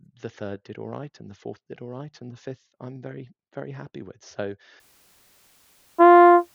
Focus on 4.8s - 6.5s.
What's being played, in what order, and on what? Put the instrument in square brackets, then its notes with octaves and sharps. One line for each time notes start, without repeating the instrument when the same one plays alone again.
[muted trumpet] F4